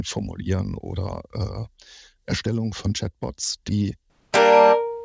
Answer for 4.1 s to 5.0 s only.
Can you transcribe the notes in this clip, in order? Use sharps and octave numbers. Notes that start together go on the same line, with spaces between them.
G3 A#3 D4 A#4